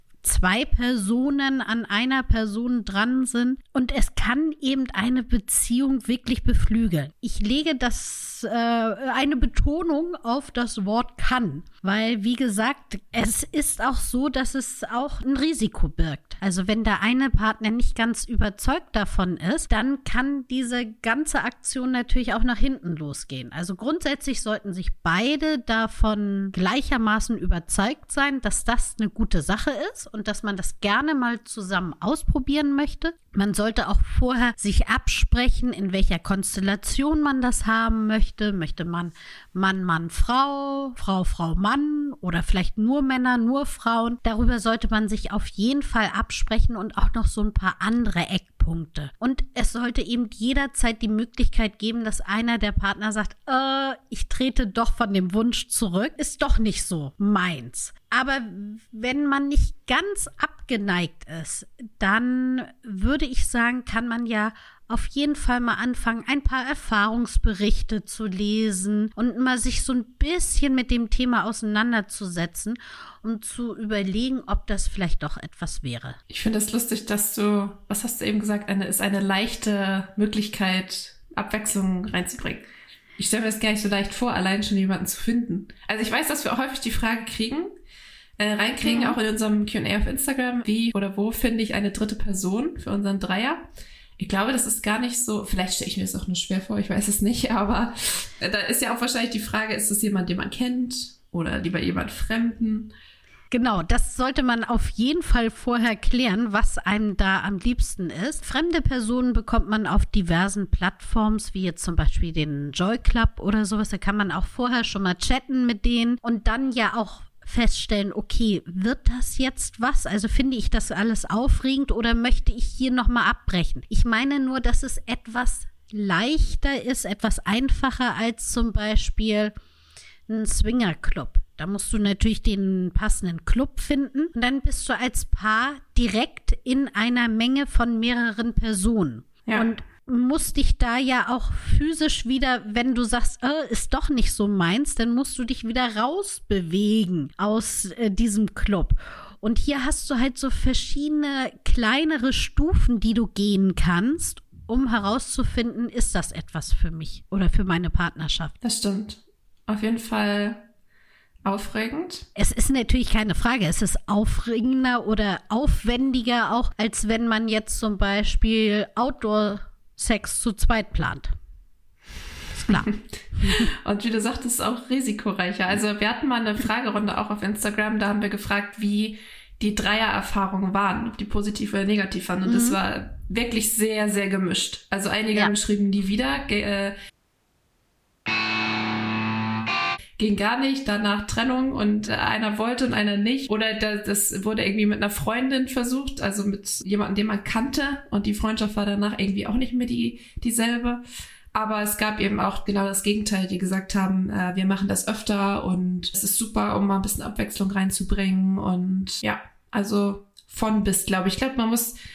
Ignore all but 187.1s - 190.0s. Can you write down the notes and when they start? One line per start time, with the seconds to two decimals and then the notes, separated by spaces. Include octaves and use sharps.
188.28 A2 F#4
189.68 F4 G4